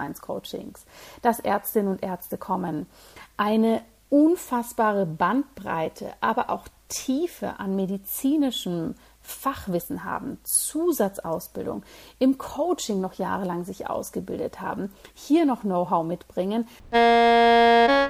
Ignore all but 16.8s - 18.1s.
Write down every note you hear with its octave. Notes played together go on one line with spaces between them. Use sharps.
A#3
C#4